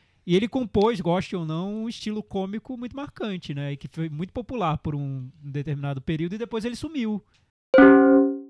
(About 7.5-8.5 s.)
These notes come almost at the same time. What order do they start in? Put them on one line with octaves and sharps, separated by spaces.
C5 C#4 G4